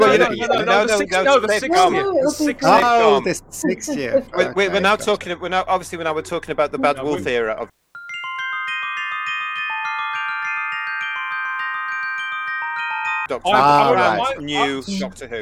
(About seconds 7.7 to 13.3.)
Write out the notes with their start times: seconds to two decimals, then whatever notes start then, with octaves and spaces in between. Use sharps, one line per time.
7.95 F6
8.09 C7 F7
8.24 C6
8.39 G6 C7 G7
8.53 D#6
8.67 A#6 D#7 G7
8.83 D6
8.97 A6 C7 F7
9.12 D#6
9.27 A#6 D#7 G7
9.41 D#6
9.56 A6 D#7 G7
9.70 A5
9.85 D6 F6 C7
9.99 D6
10.13 G6 D7 F7
10.28 F6
10.42 A6 C7 D#7
10.57 D#6
10.72 A#6 F7
10.87 G6
11.01 D7 G7
11.16 C6
11.31 D#6 G6
11.45 C6
11.59 D#6 G6 A#6 F7
11.74 D#6
11.88 G6 D7
12.03 G6
12.18 D7 G7
12.32 D#6
12.47 G6 A#6
12.62 A#5
12.76 F6 A#6 D#7 G7
12.91 A5
13.05 C6 D#6 A#6 D#7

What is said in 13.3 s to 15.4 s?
Doctor I- Who. Ah, brand right. new I- Doctor Who.